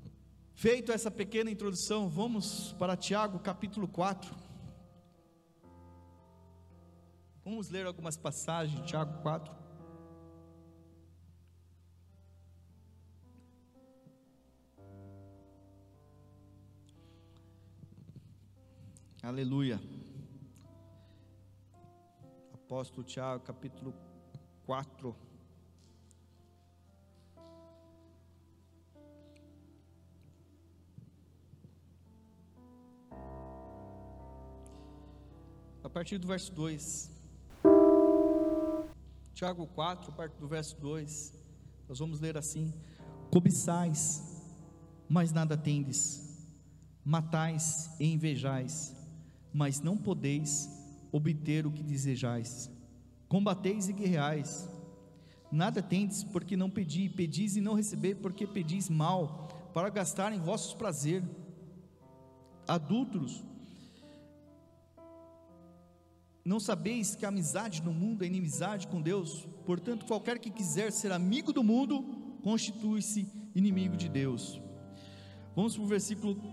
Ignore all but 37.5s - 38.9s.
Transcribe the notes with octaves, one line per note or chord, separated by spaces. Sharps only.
D#4 E4 G4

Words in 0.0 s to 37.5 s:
Feito essa pequena introdução, vamos para Tiago capítulo 4. Vamos ler algumas passagens de Tiago 4. Aleluia. Apóstolo Tiago, capítulo 4. A partir do verso 2.